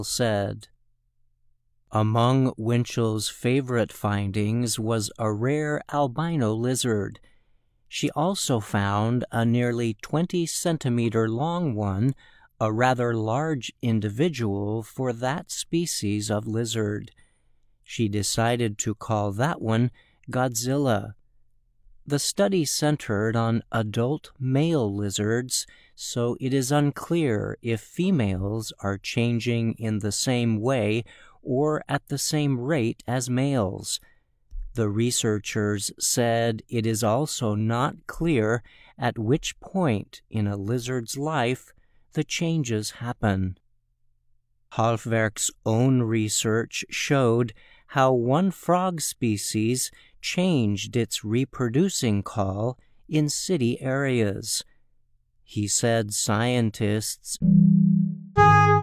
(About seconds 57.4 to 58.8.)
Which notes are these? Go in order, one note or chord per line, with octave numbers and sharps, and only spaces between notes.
E3 G3
G#2 D#3 G#4